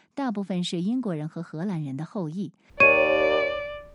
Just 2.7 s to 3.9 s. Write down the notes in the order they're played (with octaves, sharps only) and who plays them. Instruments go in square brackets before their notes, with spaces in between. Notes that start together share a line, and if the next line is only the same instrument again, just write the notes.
[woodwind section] D#2 [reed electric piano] C#5 [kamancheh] D5 [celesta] D#7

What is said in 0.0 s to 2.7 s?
大部分是英国人和荷兰人的后裔，